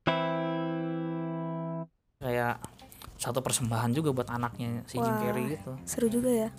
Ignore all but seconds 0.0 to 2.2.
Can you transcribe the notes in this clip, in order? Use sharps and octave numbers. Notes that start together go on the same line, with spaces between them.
E3 C4 E4